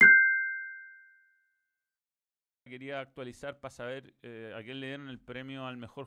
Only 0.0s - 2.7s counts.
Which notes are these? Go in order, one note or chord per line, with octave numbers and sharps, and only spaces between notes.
F#6 G6 C7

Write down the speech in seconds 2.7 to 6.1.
quería actualizar para saber eh, a quién le dieron el premio al mejor